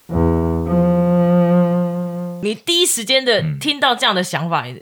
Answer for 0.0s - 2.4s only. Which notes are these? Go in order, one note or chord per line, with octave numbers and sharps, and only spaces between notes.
E2
F3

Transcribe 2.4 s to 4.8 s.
你第一时间的听到这样的想法，